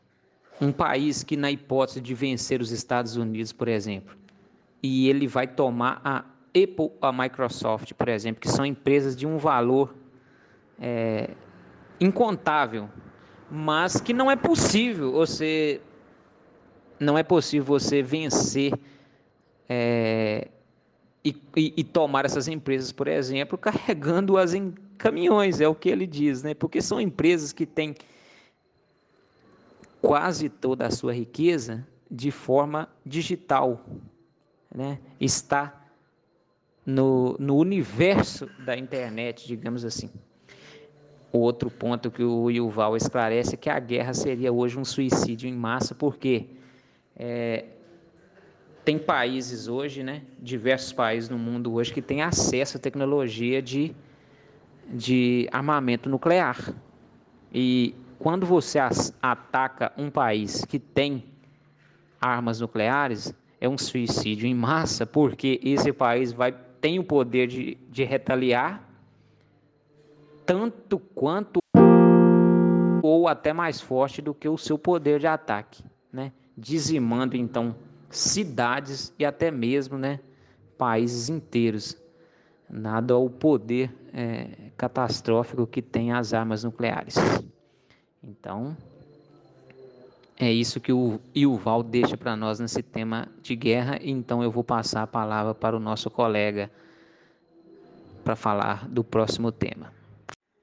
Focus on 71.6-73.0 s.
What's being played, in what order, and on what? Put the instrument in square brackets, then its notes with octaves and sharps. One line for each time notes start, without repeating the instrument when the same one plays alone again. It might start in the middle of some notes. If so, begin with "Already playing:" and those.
[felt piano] F3 A#3 G4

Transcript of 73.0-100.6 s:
ou até mais forte do que o seu poder de ataque, né? Dizimando então cidades e até mesmo né, países inteiros, nada ao poder é, catastrófico que tem as armas nucleares. Então, é isso que o Yuval deixa para nós nesse tema de guerra. Então, eu vou passar a palavra para o nosso colega para falar do próximo tema.